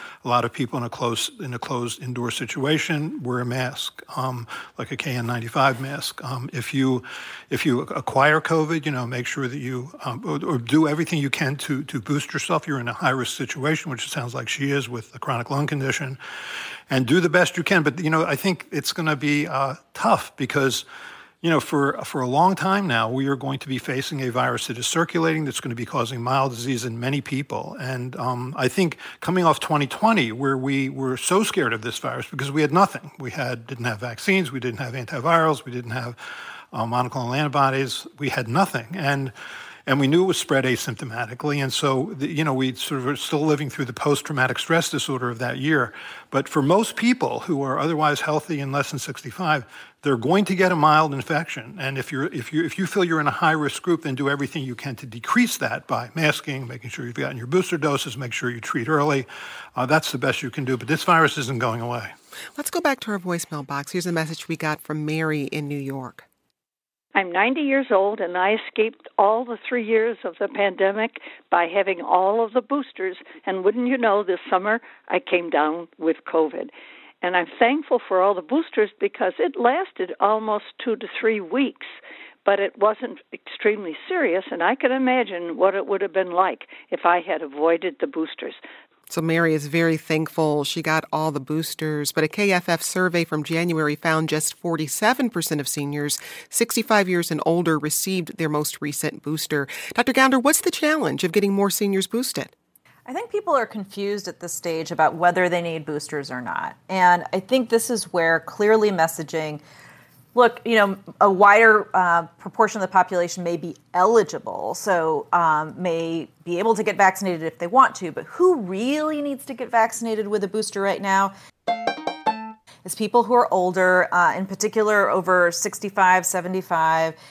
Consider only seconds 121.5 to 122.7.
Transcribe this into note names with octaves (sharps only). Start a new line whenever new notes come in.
A3 F5
G5
D#4
G5
A3 A5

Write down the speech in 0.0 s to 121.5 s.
a lot of people in a close in a closed indoor situation, wear a mask, um, like a KN95 mask. Um, if you if you acquire COVID, you know, make sure that you um, or, or, do everything you can to to boost yourself. You're in a high risk situation, which it sounds like she is with a chronic lung condition and do the best you can. But you know, I think it's going to be uh, tough because you know, for for a long time now, we are going to be facing a virus that is circulating that's going to be causing mild disease in many people. And um, I think coming off 2020, where we were so scared of this virus because we had nothing, we had didn't have vaccines, we didn't have antivirals, we didn't have uh, monoclonal antibodies, we had nothing, and and we knew it was spread asymptomatically. And so, you know, we sort of are still living through the post-traumatic stress disorder of that year. But for most people who are otherwise healthy and less than 65, they're going to get a mild infection. And if you're if you if you feel you're in a high risk group, then do everything you can to decrease that by masking, making sure you've gotten your booster doses, make sure you treat early. Uh, that's the best you can do. But this virus isn't going away. Let's go back to our voicemail box. Here's a message we got from Mary in New York. I'm 90 years old and I escaped all the three years of the pandemic by having all of the boosters. And wouldn't you know, this summer I came down with COVID. And I'm thankful for all the boosters because it lasted almost two to three weeks, but it wasn't extremely serious. And I can imagine what it would have been like if I had avoided the boosters. So Mary is very thankful she got all the boosters, but a KFF survey from January found just 47% of seniors 65 years and older received their most recent booster. Dr. Gounder, what's the challenge of getting more seniors boosted? I think people are confused at this stage about whether they need boosters or not. And I think this is where clearly messaging look, you know, a wider uh, proportion of the population may be eligible, so um, may be able to get vaccinated if they want to. But who really needs to get vaccinated with a booster right now